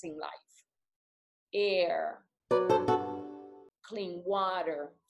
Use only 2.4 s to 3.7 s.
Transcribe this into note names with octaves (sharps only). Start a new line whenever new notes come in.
F#3 B4 D5
G2 A4 C5
G2 F#4 A4